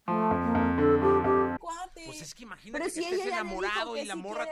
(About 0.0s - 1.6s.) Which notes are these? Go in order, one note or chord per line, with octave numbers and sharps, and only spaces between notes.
F3 A3
F2
A#3
F2
D3 A4
F3 G4
F2 G4